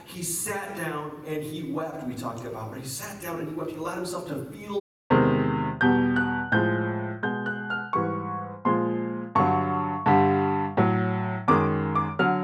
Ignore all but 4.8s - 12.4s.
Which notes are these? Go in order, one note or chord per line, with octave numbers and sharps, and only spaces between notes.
E2 C3 D#3 G#3
E2 B2 G3 G6
F#6
A2 F3 G#3 G6
B2 G#3 G6
F#6
F6
G#2 E3 G3 C#6
A#2 F3 G#3 C6
G2 D3 F#3 C#6
G2 D3 G3
A2 F#3
F#2 D#3 G#3 D6
D6
D3 F#3 F6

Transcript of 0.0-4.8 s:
he sat down and he wept, we talked about. But he sat down and he wept. He allowed himself to feel